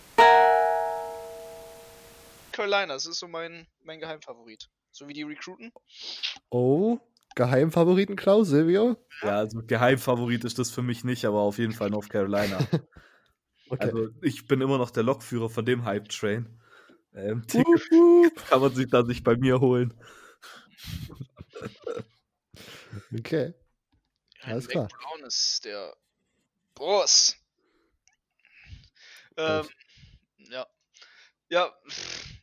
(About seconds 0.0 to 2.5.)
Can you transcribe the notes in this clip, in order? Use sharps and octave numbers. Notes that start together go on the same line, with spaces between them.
A#4 E5 F#5 G#5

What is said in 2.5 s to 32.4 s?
Carolina, das ist so mein, mein Geheimfavorit. So wie die Recruiten. Oh, Geheimfavoriten, Klaus, Silvio? Ja, also Geheimfavorit ist das für mich nicht, aber auf jeden Fall North Carolina. Okay. Also ich bin immer noch der Lokführer von dem Hype-Train. Ähm, die Wup, wup. kann man sich da sich bei mir holen. Okay. Alles klar. Brown ist der Boss. Ähm, ja. Ja, pff,